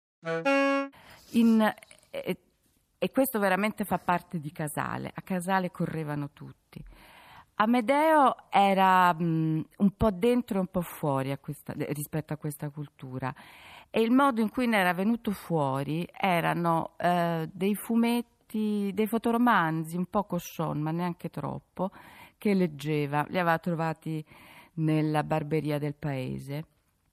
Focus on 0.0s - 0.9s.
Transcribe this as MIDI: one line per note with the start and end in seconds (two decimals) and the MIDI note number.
0.25 0.38 52
0.44 0.81 61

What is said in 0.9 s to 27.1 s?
In, e, e, questo veramente fa parte di Casale, a Casale correvano tutti. Amedeo era mh, un po' dentro e un po' fuori a questa, rispetto a questa cultura e il modo in cui ne era venuto fuori erano eh, dei fumetti, dei fotoromanzi un po' coscion, ma neanche troppo, che leggeva, li aveva trovati nella barberia del paese.